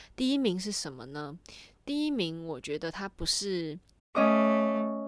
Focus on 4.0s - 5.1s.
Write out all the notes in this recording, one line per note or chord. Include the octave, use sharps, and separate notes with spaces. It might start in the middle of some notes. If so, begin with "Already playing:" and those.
A3 C#4 D#5 D6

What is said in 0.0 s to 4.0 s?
第一名是什么呢？第一名我觉得它不是